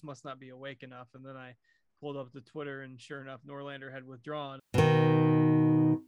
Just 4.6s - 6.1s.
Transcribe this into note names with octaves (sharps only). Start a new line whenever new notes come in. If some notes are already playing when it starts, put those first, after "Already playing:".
B2 D#3